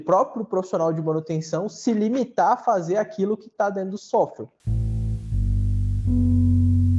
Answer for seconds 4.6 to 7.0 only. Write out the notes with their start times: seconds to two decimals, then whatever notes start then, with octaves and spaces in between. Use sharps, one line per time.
4.67 A1
5.32 G1
6.05 F#1 B3